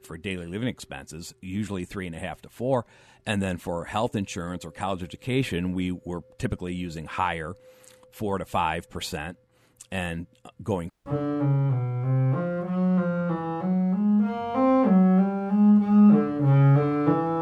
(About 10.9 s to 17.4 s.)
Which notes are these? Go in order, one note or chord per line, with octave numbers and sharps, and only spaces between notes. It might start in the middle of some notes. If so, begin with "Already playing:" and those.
D3
C#3
B2
C3
F3
F#3
F3
E3
F#3
G#3
A#3
C4
F#3
G3
G#3
G#3
D3
C#3
D3
E3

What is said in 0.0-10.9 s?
for daily living expenses, usually three and a half to four. And then for health insurance or college education, we were typically using higher, four to 5%. And going